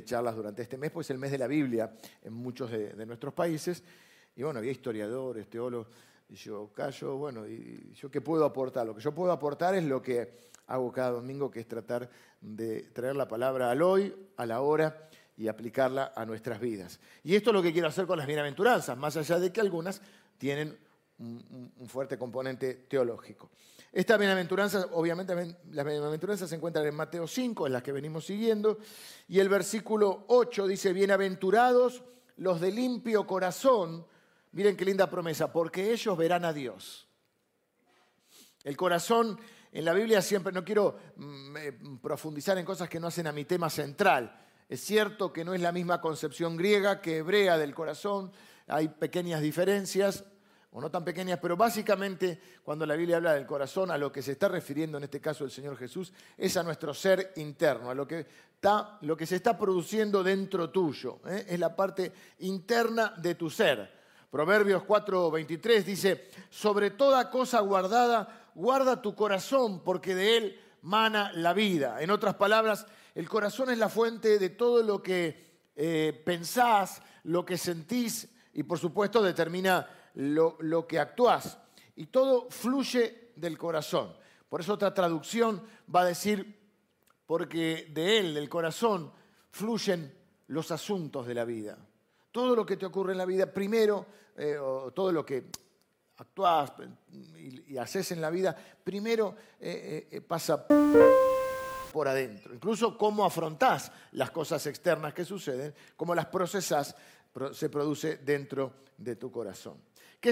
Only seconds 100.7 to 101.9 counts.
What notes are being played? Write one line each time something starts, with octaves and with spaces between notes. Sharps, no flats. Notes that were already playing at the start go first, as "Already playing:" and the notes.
Already playing: D4 D5
A#4
C5